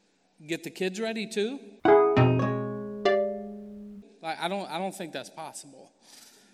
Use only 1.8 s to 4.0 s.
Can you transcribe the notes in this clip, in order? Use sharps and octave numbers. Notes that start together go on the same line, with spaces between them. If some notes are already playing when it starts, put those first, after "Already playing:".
E4 G#4 F#5
F2 B2 C4 D#4
G#3 C#5
G4 D5 F5